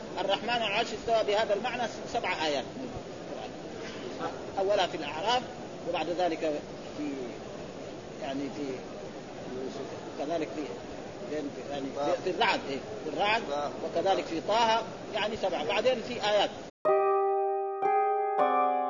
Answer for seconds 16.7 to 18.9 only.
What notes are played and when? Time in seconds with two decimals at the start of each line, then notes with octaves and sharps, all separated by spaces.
16.85 G4 D#5
17.82 G#4 G5
18.38 C4 D5 F#5 G#5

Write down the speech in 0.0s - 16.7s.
الرحمن على العرش استوى بهذا المعنى سبع آيات. اولها في الأعراف وبعد ذلك في يعني في كذلك في يعني في الرعد إيه؟ في الرعد وكذلك في طه يعني سبعه بعدين في آيات